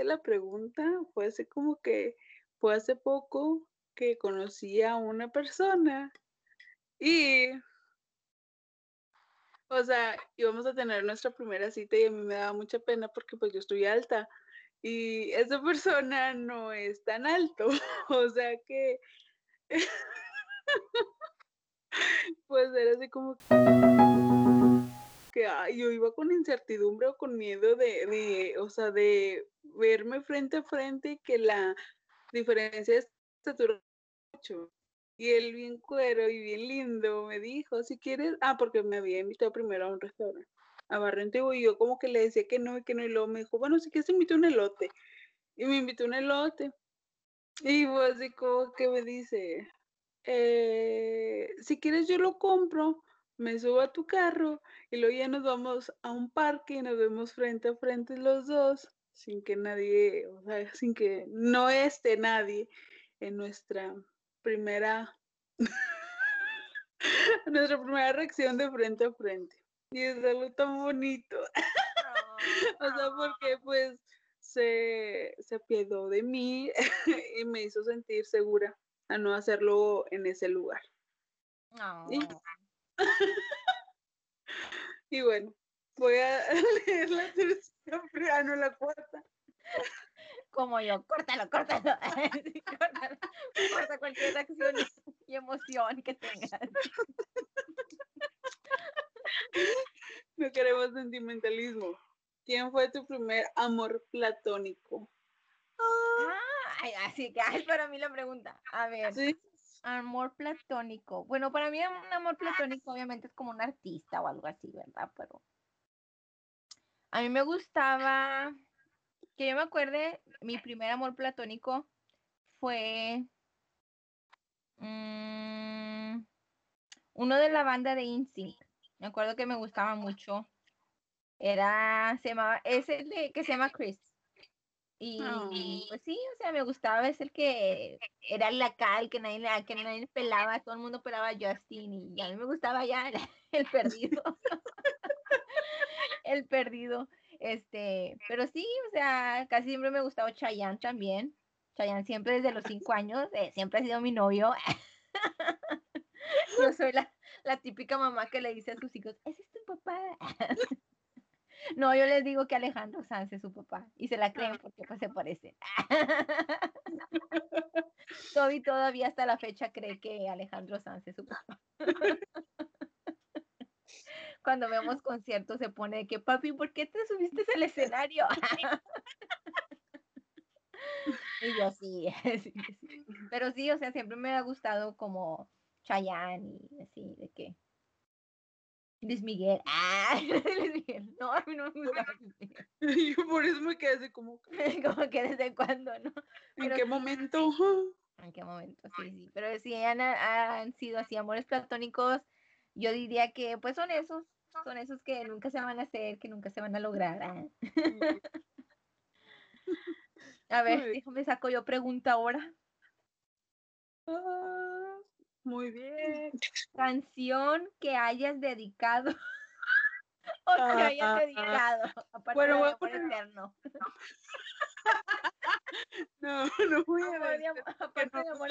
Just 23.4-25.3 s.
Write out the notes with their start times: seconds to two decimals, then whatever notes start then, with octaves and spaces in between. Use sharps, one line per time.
23.50 B2 D#5
23.66 B2 E5
23.82 B2 E5
23.98 B2 G#5
24.14 B2
24.30 B2
24.45 B2
24.61 B2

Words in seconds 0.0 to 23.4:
la pregunta, fue hace como que, fue hace poco que conocí a una persona y o sea, íbamos a tener nuestra primera cita y a mí me daba mucha pena porque pues yo estoy alta y esa persona no es tan alto, o sea que pues era así como